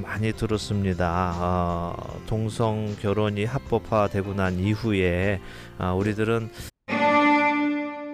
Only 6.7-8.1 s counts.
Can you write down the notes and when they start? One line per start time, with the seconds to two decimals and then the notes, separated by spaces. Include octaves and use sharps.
6.89 D4